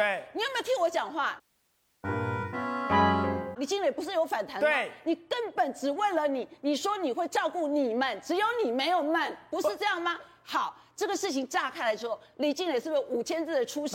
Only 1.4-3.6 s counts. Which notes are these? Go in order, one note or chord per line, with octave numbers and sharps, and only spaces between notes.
G2 A#2 A#4 B4
B3 C#4 F4 E5
F#2 G3 G#3 D#5 G#5 B5
C5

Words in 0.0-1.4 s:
对，你有没有听我讲话？